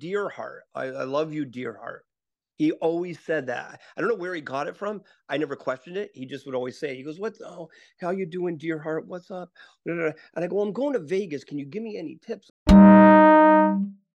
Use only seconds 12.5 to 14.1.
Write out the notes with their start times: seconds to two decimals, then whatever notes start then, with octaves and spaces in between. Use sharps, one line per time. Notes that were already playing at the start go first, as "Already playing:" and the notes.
12.69 G3 D#4